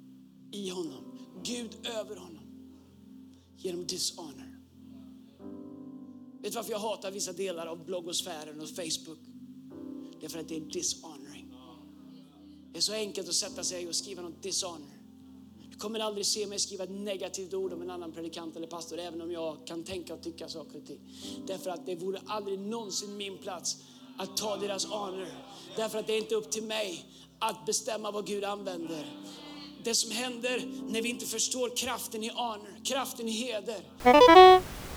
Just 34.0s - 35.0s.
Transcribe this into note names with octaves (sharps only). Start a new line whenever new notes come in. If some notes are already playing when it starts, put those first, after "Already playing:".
B3
D4
B4
E4
F#4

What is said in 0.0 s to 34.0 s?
i honom, Gud över honom genom dishonor. Vet du varför jag hatar vissa delar av bloggosfären och Facebook? Det är för att det är dishonoring. Det är så enkelt att sätta sig och skriva något dishonor. Du kommer aldrig se mig skriva ett negativt ord om en annan predikant eller pastor, även om jag kan tänka och tycka saker och ting. Därför att det vore aldrig någonsin min plats att ta deras anor. Därför att det är inte upp till mig att bestämma vad Gud använder det som händer när vi inte förstår kraften i honor, kraften i heder,